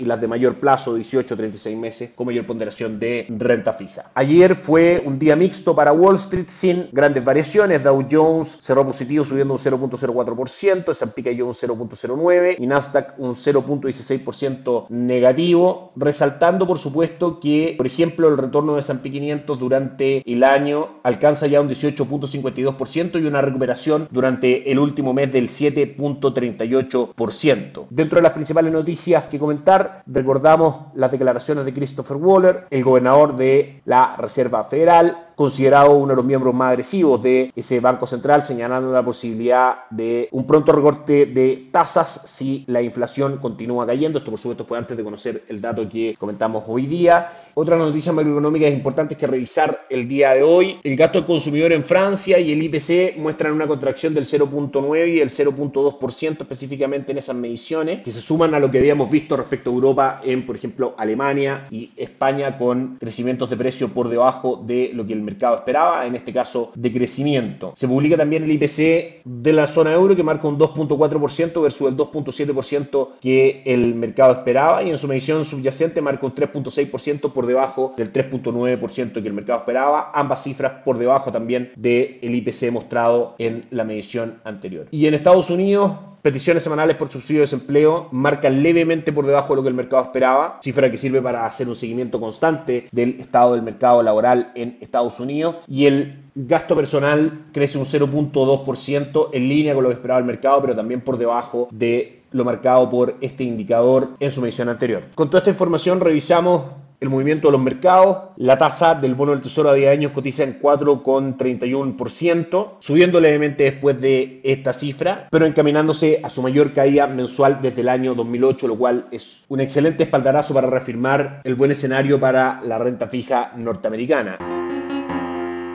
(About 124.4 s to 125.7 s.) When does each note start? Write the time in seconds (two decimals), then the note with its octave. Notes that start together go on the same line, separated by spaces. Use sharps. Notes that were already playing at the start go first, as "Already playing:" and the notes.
Already playing: F2 F3
124.51 F4
124.70 C#4
124.90 C#4
125.09 F2 F3 C#4
125.35 F4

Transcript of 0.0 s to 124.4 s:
las de mayor plazo 18 36 meses con mayor ponderación de renta fija. Ayer fue un día mixto para Wall Street sin grandes variaciones. Dow Jones cerró positivo subiendo un 0.04%, S&P cayó un 0.09 y Nasdaq un 0.16% negativo, resaltando por supuesto que, por ejemplo, el retorno de S&P 500 durante el año alcanza ya un 18.52% y una recuperación durante el último mes del 7.38%. Dentro de las principales noticias que comentar, recordamos las declaraciones de Christopher Waller, el gobernador de la Reserva Federal, considerado uno de los miembros más agresivos de ese Banco Central, señalando la posibilidad de un pronto recorte de tasas si la inflación continúa cayendo. Esto, por supuesto, fue antes de conocer el dato que comentamos hoy día. Otra noticia macroeconómica importante que revisar el día de hoy. El gasto del consumidor en Francia y el IPC muestran una contracción del 0.9 y el 0.2% específicamente en esas mediciones, que se suman a lo que habíamos visto respecto a Europa en, por ejemplo, Alemania y España con crecimientos de precio por debajo de lo que el mercado esperaba, en este caso de crecimiento. Se publica también el IPC de la zona euro que marca un 2.4% versus el 2.7% que el mercado esperaba y en su medición subyacente marca un 3.6% por debajo del 3.9% que el mercado esperaba, ambas cifras por debajo también del IPC mostrado en la medición anterior. Y en Estados Unidos peticiones semanales por subsidio de desempleo marcan levemente por debajo de lo que el mercado esperaba, cifra que sirve para hacer un seguimiento constante del estado del mercado laboral en Estados Unidos y el gasto personal crece un 0.2% en línea con lo que esperaba el mercado, pero también por debajo de lo marcado por este indicador en su medición anterior. Con toda esta información revisamos el movimiento de los mercados. La tasa del bono del tesoro a 10 años cotiza en 4,31%, subiendo levemente después de esta cifra, pero encaminándose a su mayor caída mensual desde el año 2008, lo cual es un excelente espaldarazo para reafirmar el buen escenario para la renta fija norteamericana.